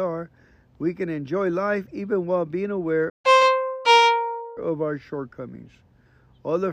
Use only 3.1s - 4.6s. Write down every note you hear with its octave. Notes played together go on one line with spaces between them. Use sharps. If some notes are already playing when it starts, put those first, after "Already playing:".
C5
A#4